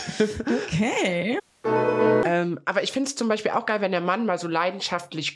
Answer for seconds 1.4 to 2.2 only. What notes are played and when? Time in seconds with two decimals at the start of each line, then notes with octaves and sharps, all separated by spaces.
1.64 B2 A3 D#4 A4
1.75 B4
1.88 B4
1.99 B2 A3 D#4 B4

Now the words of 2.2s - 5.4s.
ähm, aber ich finde es zum Beispiel auch geil, wenn der Mann mal so leidenschaftlich